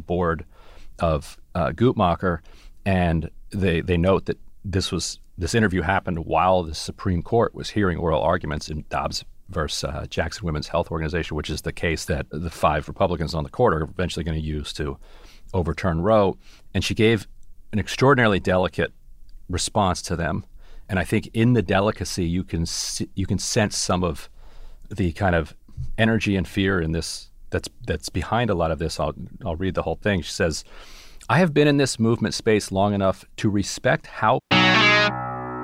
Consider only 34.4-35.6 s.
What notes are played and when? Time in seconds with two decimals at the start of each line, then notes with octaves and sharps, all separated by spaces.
34.51 B1 F#3
34.74 A3
34.81 G#3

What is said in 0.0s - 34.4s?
board of uh, Guttmacher, and they they note that this was this interview happened while the Supreme Court was hearing oral arguments in Dobbs versus uh, Jackson Women's Health Organization, which is the case that the five Republicans on the court are eventually going to use to overturn Roe. And she gave an extraordinarily delicate response to them. And I think in the delicacy, you can see, you can sense some of the kind of energy and fear in this that's that's behind a lot of this. I'll I'll read the whole thing. She says. I have been in this movement space long enough to respect how